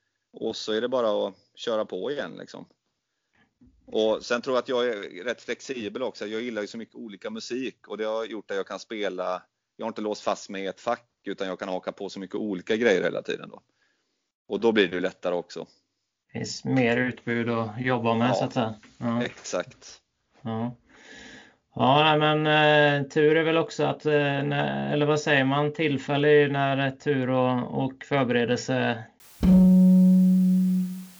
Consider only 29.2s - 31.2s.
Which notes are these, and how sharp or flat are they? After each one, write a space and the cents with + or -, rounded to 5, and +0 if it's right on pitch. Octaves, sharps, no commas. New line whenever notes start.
F#3 -5